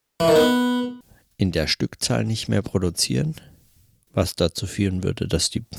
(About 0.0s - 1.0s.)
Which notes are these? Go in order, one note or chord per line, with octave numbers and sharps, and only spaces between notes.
E3
D#3
B3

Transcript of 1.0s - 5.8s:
in der Stückzahl nicht mehr produzieren, was dazu führen würde, dass die